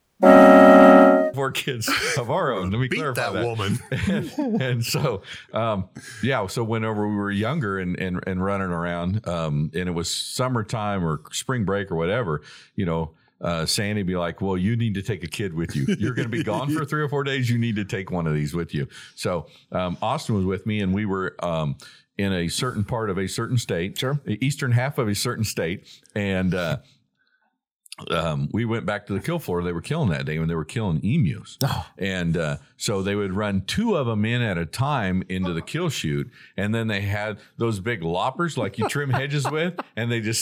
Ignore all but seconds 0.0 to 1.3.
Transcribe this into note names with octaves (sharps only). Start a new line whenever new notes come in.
F#3 G3 A#3 C4 C#4 D#5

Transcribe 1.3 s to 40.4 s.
four kids of our own. Let me Beat clarify that, woman. and, and so, um, yeah. So whenever we were younger and and, and running around, um, and it was summertime or spring break or whatever, you know. Uh, Sandy be like, well, you need to take a kid with you. You're going to be gone for three or four days. You need to take one of these with you. So, um, Austin was with me and we were, um, in a certain part of a certain state, Sure. the eastern half of a certain state. And, uh, um, we went back to the kill floor they were killing that day when they were killing emus. And uh, so they would run two of them in at a time into the kill chute. And then they had those big loppers like you trim hedges with, and they just